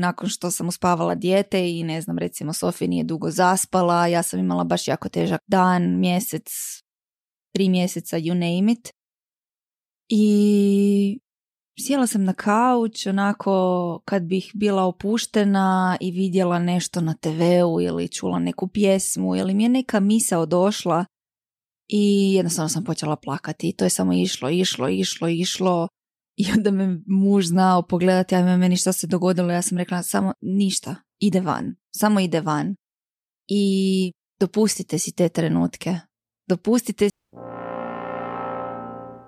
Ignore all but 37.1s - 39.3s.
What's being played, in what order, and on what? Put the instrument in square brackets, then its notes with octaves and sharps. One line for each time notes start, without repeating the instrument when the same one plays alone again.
[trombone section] A#1 D#2 A#2 C4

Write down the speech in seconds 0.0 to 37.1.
nakon što sam uspavala dijete i ne znam, recimo Sofija nije dugo zaspala, ja sam imala baš jako težak dan, mjesec, tri mjeseca, you name it. I sjela sam na kauč onako kad bih bila opuštena i vidjela nešto na TV-u ili čula neku pjesmu ili mi je neka misa došla i jednostavno sam počela plakati i to je samo išlo, išlo, išlo, išlo i onda me muž znao pogledati, ajme meni što se dogodilo, ja sam rekla samo ništa, ide van, samo ide van i dopustite si te trenutke. Dopustite